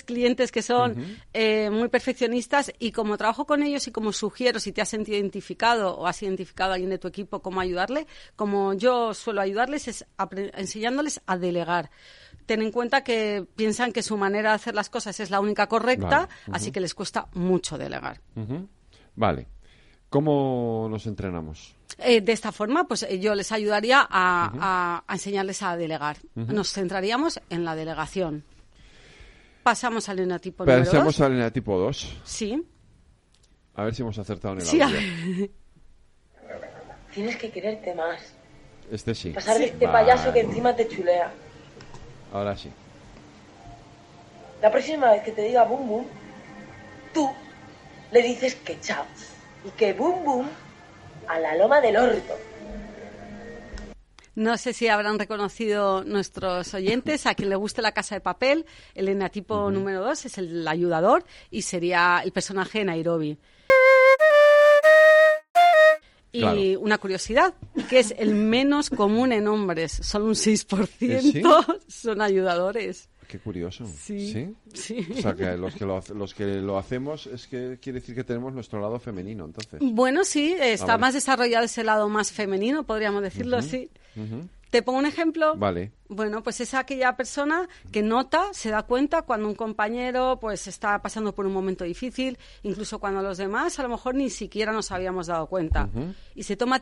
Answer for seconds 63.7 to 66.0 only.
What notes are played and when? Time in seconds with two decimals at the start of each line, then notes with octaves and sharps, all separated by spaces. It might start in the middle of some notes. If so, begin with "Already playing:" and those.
Already playing: C5
64.20 D#5
64.30 D5
64.83 D#5
65.55 F5
65.73 D#5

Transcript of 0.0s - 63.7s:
clientes que son eh, muy perfeccionistas y como trabajo con ellos y como sugiero, si te has sentido identificado o has identificado a alguien de tu equipo, cómo ayudarle, como yo suelo ayudarles es enseñándoles a delegar. Ten en cuenta que piensan que su manera de hacer las cosas es la única correcta, Vale. así que les cuesta mucho delegar. Vale. ¿Cómo nos entrenamos? Eh, de esta forma, pues eh, yo les ayudaría a, a- a enseñarles a delegar. Nos centraríamos en la delegación. Pasamos al eneatipo número Pensemos dos. al eneatipo 2. Sí. A ver si hemos acertado en el Sí, audio. Tienes que quererte más. Este sí. Pasar de este Vale. payaso que encima te chulea. Ahora sí. La próxima vez que te diga boom boom, tú le dices que chao. Y que boom boom a la loma del orto. No sé si habrán reconocido nuestros oyentes, a quien le guste la casa de papel, el eneatipo número 2 es el ayudador y sería el personaje de Nairobi.